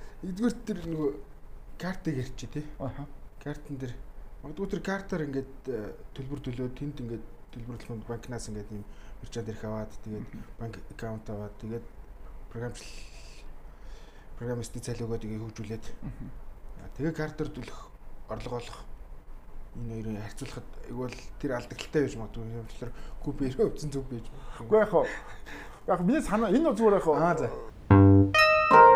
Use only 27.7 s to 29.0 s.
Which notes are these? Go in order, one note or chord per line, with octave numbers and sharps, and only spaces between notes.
G2
D#5 E6
A#4 C5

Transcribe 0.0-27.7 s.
Эдгээр тэр нөгөө картыг ярьчих тий. Аха. Картн дээр магадгүй тэр картаар ингээд э, төлбөр төлөөд тэнд ингээд төлбөрлөх банкнаас ингээд юм биржаад ирэх аваад тэгээд банк аккаунт аваад тэгээд програмчл программистийн цалин өгөөд ингээд хөгжүүлээд. Аа, тэгээ картаар төлөх орлого олох энэ хоёрыг харьцуулахад игвал тэр алдагтай байж магадгүй. Юм болохоор купер өвцөн зүг байж Үгүй яг яг миний санаа энэ зүгээр яг Аа, за.